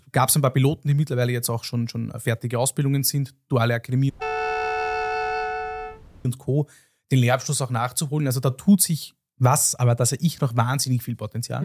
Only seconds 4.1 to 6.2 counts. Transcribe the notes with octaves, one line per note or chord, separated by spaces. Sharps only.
A4 F#5